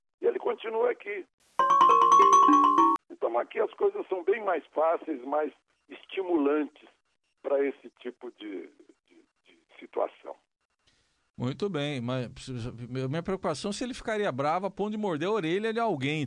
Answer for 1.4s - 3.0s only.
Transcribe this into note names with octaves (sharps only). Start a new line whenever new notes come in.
C#5 C6
C#6
C6
A#4 C#6
C6
C#6
G4 C6
C#6
C6
D4 C#6
C6
E4 C#6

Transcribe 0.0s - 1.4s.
e ele continua aqui.